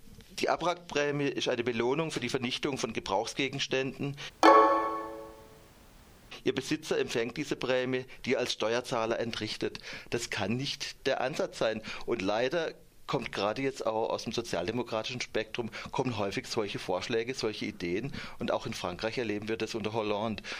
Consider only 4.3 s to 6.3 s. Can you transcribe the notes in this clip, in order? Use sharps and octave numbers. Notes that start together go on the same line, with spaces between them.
E4 A4 C#5